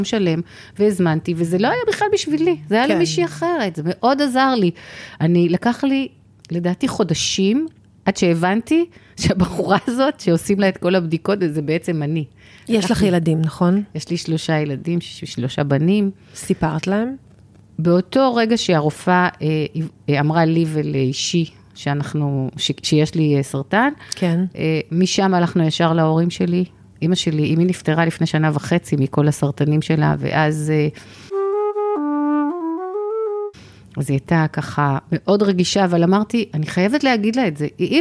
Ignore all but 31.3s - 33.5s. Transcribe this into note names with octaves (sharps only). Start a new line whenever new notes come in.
G4
G#4
G#4
D4
F4
E4
F#4
G#4
A4
G#4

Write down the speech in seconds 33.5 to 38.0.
אז היא הייתה ככה מאוד רגישה, אבל אמרתי, אני חייבת להגיד לה את זה, אי